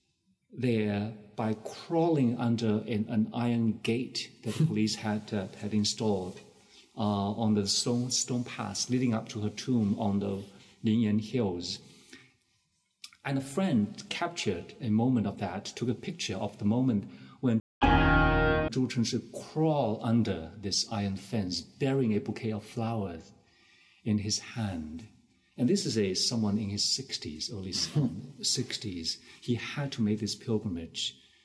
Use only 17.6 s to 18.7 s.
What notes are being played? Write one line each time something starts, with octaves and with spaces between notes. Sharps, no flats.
F1 D#2 A#2 D#3 C#4 G#5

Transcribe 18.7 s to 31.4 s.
Zhu Chengzhi crawled under this iron fence, bearing a bouquet of flowers in his hand. And this is a someone in his 60s, early 60s. He had to make this pilgrimage.